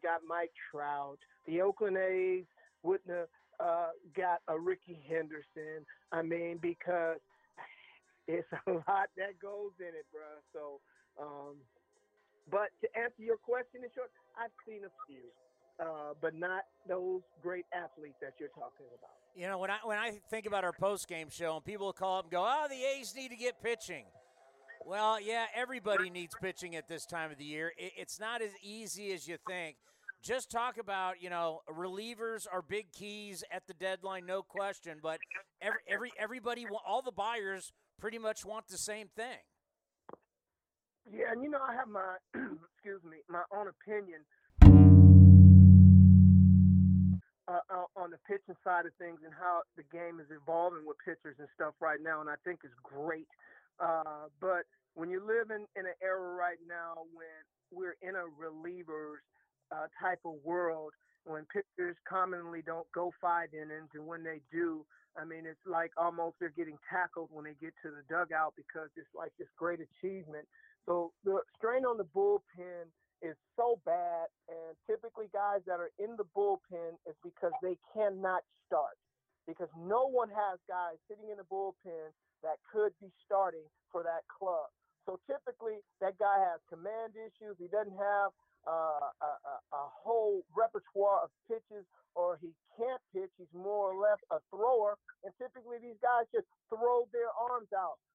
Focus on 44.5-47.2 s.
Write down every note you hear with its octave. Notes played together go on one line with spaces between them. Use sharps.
F#2 D3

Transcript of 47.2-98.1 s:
uh, uh, on the pitching side of things and how the game is evolving with pitchers and stuff right now, and I think it's great. Uh, but when you live in, in an era right now when we're in a relievers uh, type of world, when pitchers commonly don't go five innings, and when they do, I mean, it's like almost they're getting tackled when they get to the dugout because it's like this great achievement. So the strain on the bullpen is so bad, and typically guys that are in the bullpen is because they cannot start because no one has guys sitting in the bullpen that could be starting for that club. So typically, that guy has command issues. He doesn't have uh, a, a, a, whole repertoire of pitches, or he can't pitch. He's more or less a thrower. And typically, these guys just throw their arms out.